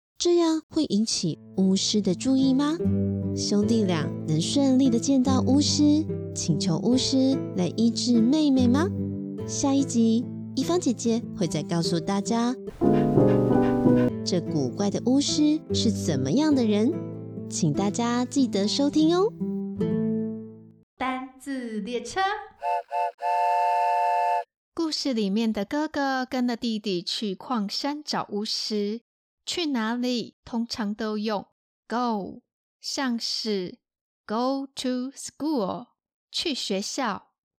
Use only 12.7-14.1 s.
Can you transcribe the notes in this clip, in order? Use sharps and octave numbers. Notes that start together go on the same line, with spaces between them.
D3 G#3 B3 F4
B2 G3 D4 G#4 C5
B3 D4 G4
B2 B3 D#4 B4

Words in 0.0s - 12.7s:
这样会引起巫师的注意吗？兄弟俩能顺利的见到巫师，请求巫师来医治妹妹吗？下一集，伊芳姐姐会再告诉大家，